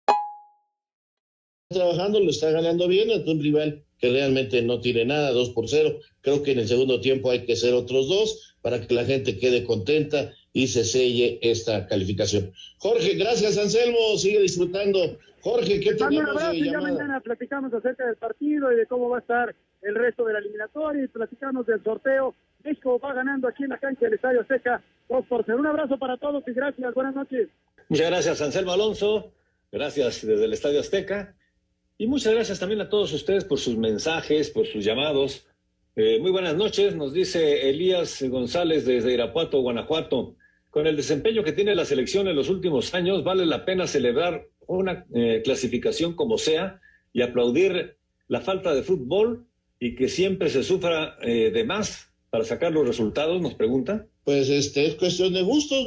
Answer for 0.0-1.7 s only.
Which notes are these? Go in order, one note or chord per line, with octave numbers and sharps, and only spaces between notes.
G#5 B5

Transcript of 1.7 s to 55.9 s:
trabajando, lo está ganando bien ante un rival que realmente no tiene nada, dos por cero. Creo que en el segundo tiempo hay que ser otros dos para que la gente quede contenta y se selle esta calificación. Jorge, gracias Anselmo, sigue disfrutando. Jorge, ¿qué tal? Un abrazo y ya mañana platicamos acerca del partido y de cómo va a estar el resto de la eliminatoria y platicamos del sorteo. México va ganando aquí en la cancha del Estadio Azteca 2 por 0. Un abrazo para todos y gracias. Buenas noches. Muchas gracias, Anselmo Alonso. Gracias desde el Estadio Azteca. Y muchas gracias también a todos ustedes por sus mensajes, por sus llamados. Eh, muy buenas noches, nos dice Elías González desde Irapuato, Guanajuato. Con el desempeño que tiene la selección en los últimos años, vale la pena celebrar una eh, clasificación como sea y aplaudir la falta de fútbol y que siempre se sufra eh, de más para sacar los resultados, nos pregunta. Pues este es cuestión de gustos,